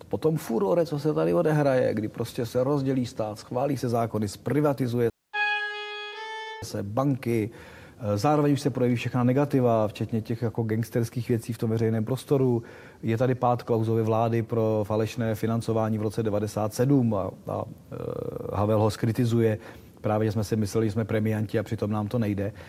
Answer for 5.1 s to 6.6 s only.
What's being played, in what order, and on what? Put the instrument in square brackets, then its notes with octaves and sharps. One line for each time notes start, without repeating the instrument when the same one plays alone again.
[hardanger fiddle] G#4 [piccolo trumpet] G#5
[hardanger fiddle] A4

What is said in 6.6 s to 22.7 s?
se banky, eh, Zároveň už se projeví všechna negativa, včetně těch jako gangsterských věcí v tom veřejném prostoru. Je tady pád Klausovy vlády pro falešné financování v roce 97 a, a uh, Havel ho skritizuje právě jsme si mysleli, že jsme premianti a přitom nám to nejde.